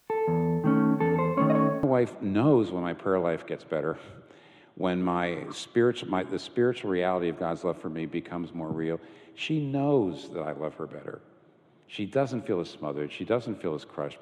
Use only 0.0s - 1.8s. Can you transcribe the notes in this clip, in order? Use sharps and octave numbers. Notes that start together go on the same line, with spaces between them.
A4
E2
D#3 A3 C#4
E2 A4
C5
D#3 A3 C#4 C#5
D#5
C#5